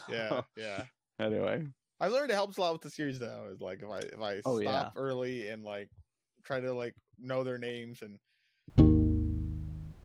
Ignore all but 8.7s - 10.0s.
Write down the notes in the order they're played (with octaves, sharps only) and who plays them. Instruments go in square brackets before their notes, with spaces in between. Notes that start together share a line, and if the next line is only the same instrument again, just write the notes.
[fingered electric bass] G#1 D#2 D#3